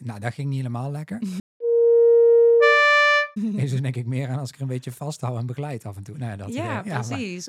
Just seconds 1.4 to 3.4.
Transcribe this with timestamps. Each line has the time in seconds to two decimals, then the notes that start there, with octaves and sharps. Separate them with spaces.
1.63 A#4
2.62 D5